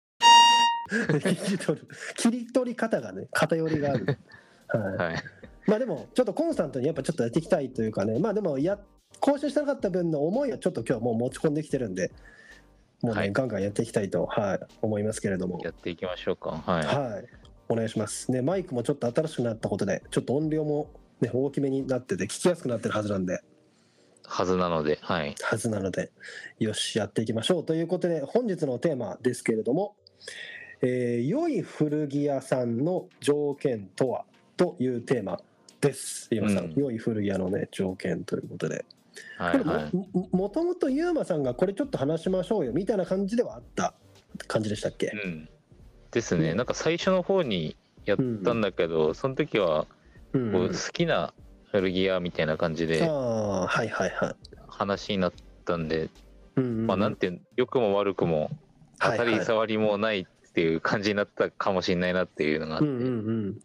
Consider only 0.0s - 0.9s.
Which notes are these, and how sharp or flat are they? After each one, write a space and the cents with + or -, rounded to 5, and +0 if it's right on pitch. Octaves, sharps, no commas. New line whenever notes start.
A#5 +10